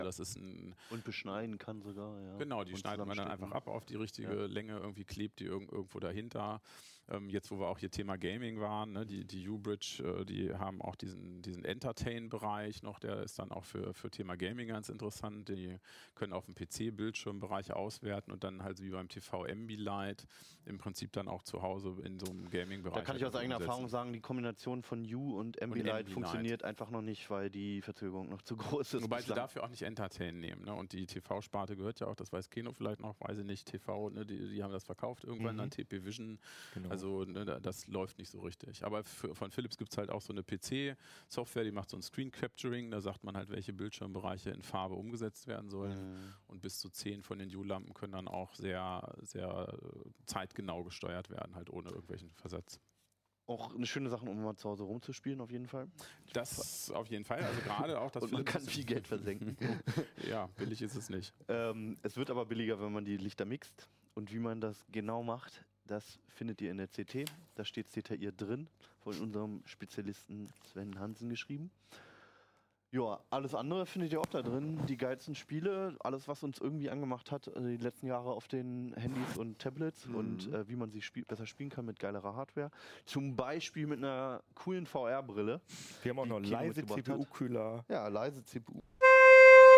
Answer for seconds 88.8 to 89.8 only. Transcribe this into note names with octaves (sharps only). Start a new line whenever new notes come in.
C5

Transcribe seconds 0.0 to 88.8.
das ist ein und beschneiden kann sogar. Ja. Genau, die schneidet man dann einfach ab auf die richtige ja. Länge. Irgendwie klebt die irgendwo dahinter. Ähm, jetzt, wo wir auch hier Thema Gaming waren, ne, die, die U-Bridge, äh, die haben auch diesen, diesen Entertain-Bereich noch. Der ist dann auch für, für Thema Gaming ganz interessant. Die können auf dem PC-Bildschirmbereich auswerten und dann halt wie beim TV Ambilight im Prinzip dann auch zu Hause in so einem Gaming-Bereich. Da kann ich aus eigener Erfahrung sagen, die Kombination von U und Ambilight funktioniert einfach noch nicht, weil die Verzögerung noch zu groß ist. Wobei sie dafür auch nicht Entertain nehmen. Ne? Und die TV-Sparte gehört ja auch, das weiß Keno vielleicht noch, weiß ich nicht, TV, ne? die, die haben das verkauft irgendwann mhm. an TP Vision. Genau. Also ne, das läuft nicht so richtig. Aber für, von Philips gibt es halt auch so eine PC-Software, die macht so ein Screen Capturing, da sagt man halt, welche Bildschirmbereiche in Farbe umgesetzt werden sollen. Mhm. Und bis zu zehn von den U-Lampen können dann auch sehr, sehr zeitgenau gesteuert werden, halt ohne irgendwelchen Versatz auch eine schöne Sache, um mal zu Hause rumzuspielen, auf jeden Fall. Das auf jeden Fall. Also gerade auch das. Und man kann viel Geld versenken. ja, billig ist es nicht. Ähm, es wird aber billiger, wenn man die Lichter mixt. Und wie man das genau macht, das findet ihr in der CT. Da steht detailliert drin, von unserem Spezialisten Sven Hansen geschrieben. Ja, alles andere findet ihr auch da drin. Die geilsten Spiele, alles, was uns irgendwie angemacht hat, äh, die letzten Jahre auf den Handys und Tablets mhm. und äh, wie man sie spiel besser spielen kann mit geilerer Hardware. Zum Beispiel mit einer coolen VR-Brille. Wir haben auch noch leise CPU-Kühler. Ja, leise CPU.